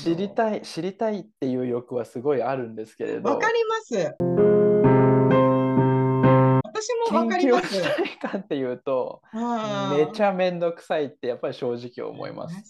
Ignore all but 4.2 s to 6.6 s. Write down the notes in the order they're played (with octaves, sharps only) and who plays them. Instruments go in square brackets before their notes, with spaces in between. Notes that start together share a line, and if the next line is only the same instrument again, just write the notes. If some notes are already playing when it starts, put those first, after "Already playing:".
Already playing: [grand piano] C3 F3
G#3
C3
C3 C5
C3
C3 C5